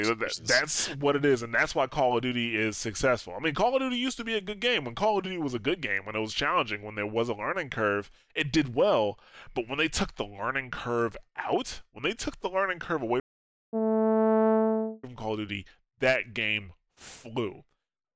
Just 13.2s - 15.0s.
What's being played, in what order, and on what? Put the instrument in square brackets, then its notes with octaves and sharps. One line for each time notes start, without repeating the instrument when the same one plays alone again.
[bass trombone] A3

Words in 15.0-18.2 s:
from Call of Duty, that game flew.